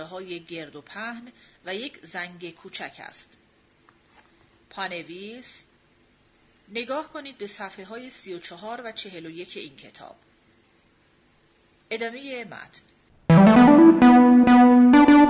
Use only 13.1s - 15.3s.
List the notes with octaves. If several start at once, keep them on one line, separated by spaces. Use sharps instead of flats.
E3
G3
A3
B3
D4
E4
B3
B3
D4
D4